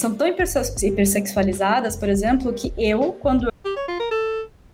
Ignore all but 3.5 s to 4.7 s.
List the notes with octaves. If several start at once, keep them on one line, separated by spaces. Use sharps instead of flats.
G4
C#5
F4
A#4
A4